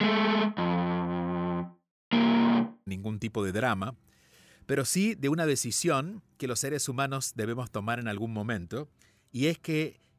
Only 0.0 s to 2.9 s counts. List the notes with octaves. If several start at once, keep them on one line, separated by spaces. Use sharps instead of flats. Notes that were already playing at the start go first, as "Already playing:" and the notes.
G#3 A3
F2
C2 A#3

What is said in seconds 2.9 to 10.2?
ningún tipo de drama, pero sí de una decisión que los seres humanos debemos tomar en algún momento, y es que